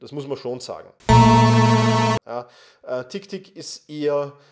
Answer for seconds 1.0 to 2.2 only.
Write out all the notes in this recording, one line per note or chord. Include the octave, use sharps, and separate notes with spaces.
A#2 A3 A#5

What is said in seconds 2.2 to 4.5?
Ja. Äh, Tick-Tick ist eher,